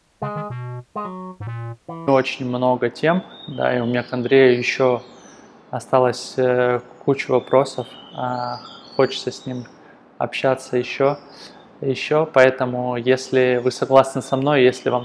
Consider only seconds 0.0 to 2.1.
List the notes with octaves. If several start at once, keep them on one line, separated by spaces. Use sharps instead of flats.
C#3 G#3
D#3
B2
G#3
F#3
G#2
A#2
E3